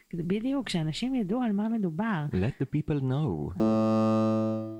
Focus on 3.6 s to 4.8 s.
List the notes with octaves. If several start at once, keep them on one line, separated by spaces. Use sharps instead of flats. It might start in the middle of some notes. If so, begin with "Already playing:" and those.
Already playing: A2